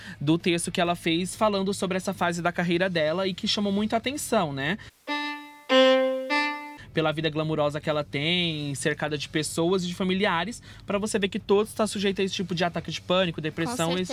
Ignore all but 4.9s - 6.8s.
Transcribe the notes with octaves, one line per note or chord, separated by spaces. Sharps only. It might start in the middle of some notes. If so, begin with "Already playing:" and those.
D4
C4
D4